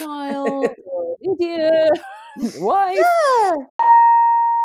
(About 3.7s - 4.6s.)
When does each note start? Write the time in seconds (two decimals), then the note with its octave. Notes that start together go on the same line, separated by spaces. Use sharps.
3.79 A#5